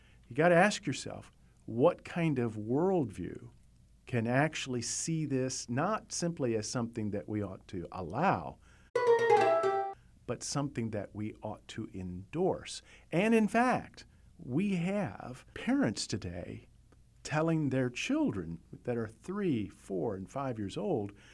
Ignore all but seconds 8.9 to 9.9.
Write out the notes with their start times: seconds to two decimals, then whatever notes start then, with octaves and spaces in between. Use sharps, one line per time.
8.96 B4
9.07 A#4
9.19 A#4
9.30 G#4
9.37 G4
9.41 E4
9.63 G4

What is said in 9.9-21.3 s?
but something that we ought to endorse. And in fact, we have parents today telling their children that are three, four, and five years old,